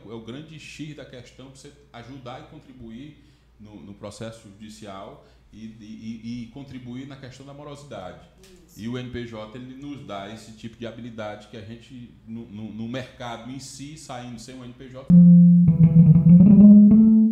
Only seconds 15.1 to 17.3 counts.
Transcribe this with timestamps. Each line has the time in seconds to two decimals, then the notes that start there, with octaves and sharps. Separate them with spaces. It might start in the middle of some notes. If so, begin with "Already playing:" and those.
Already playing: F3
15.68 E3
15.83 E3
15.99 E3
16.06 D#3
16.15 E3
16.29 F3
16.40 F#3
16.46 G#3
16.50 G3
16.60 G#3
16.91 A3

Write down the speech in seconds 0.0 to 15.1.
é o grande X da questão para você ajudar e contribuir no, no processo judicial e, e, e contribuir na questão da morosidade. Isso. E o NPJ ele nos dá esse tipo de habilidade que a gente, no, no, no mercado em si, saindo sem o NPJ,